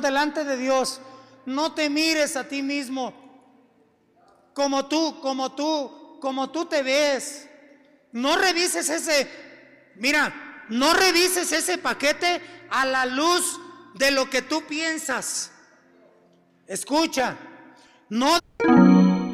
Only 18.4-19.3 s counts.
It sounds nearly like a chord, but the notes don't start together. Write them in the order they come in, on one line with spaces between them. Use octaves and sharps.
A#4 E4 B3 C#4 F#3